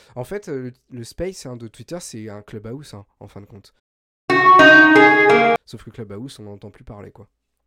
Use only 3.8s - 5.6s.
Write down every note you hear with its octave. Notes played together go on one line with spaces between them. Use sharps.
F#4
D#4
G#4
A#3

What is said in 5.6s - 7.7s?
Sauf que clubhouse, on n'entend plus parler quoi.